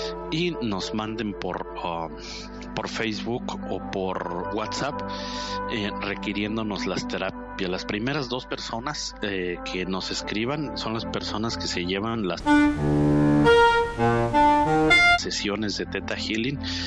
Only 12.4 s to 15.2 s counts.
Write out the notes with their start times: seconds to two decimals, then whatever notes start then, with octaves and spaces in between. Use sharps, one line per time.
12.47 D4
12.74 D2
13.45 A#4
13.97 A#2
14.33 D4
14.66 D#3
14.91 F5